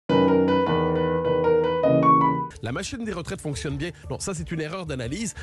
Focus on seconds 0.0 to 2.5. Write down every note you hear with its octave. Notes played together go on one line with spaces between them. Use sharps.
F#2 D#3 B4
A#4
B4
E2 D#3 B4
B4
E2 D#3 B4
A#4
B4
D#2 C#3 E3 D#5
C#6
B5